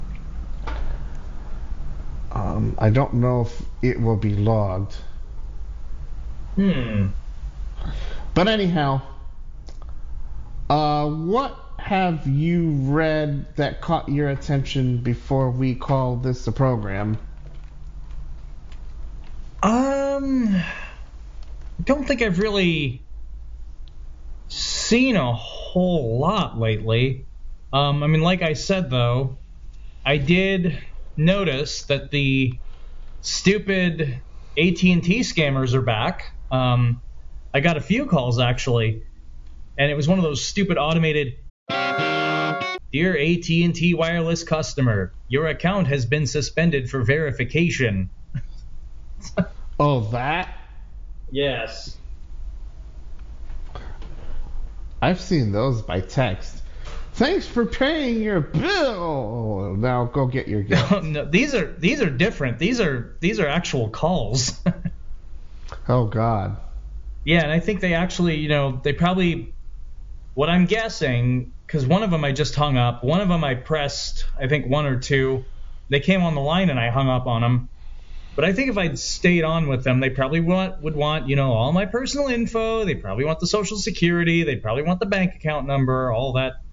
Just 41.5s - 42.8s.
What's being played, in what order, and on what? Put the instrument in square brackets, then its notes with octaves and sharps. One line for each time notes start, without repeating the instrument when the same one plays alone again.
[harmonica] G3 C#5 F5 [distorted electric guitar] C4 G4
[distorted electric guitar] D#3 G4
F#4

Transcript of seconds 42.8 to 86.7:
Dear AT&T wireless customer, your account has been suspended for verification. Oh, that? Yes. I've seen those by text. Thanks for paying your bill. Now go get your gift. no, these are these are different. These are these are actual calls. oh God. yeah, and I think they actually, you know, they probably what I'm guessing cuz one of them I just hung up, one of them I pressed, I think one or two. They came on the line and I hung up on them. But I think if I'd stayed on with them, they probably want, would want, you know, all my personal info. They probably want the social security. They probably want the bank account number, all that